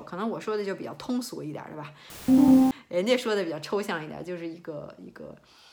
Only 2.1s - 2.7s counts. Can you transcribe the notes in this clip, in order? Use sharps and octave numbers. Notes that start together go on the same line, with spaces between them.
C4
D4
C4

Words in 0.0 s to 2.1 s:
可能我说的就比较通俗一点，对吧？